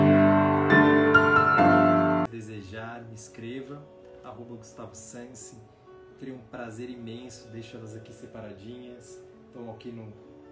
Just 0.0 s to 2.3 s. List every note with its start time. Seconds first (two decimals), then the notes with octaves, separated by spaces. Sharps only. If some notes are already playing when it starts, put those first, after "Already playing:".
Already playing: G1 G2 D3 G3
0.70 G2 D3 A3 A6
1.14 F6
1.36 E6
1.57 G1 G2 F3 F5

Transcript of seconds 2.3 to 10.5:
desejar, me escreva, arroba Gustavo Sansi. Teria um prazer imenso, deixo elas aqui separadinhas. Estão aqui no,